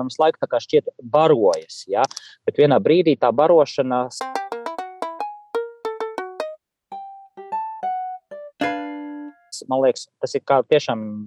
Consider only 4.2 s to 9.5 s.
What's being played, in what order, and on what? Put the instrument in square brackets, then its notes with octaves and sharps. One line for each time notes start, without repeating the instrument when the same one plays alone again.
[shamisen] C4
G4
A#3
E4
F#4
E4
G#5
A#4
A4
A4
F#4
D#5
[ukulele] G5
G4
A5
F#5
D5
[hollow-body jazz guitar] D4 B4 [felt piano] F5 G#6 C7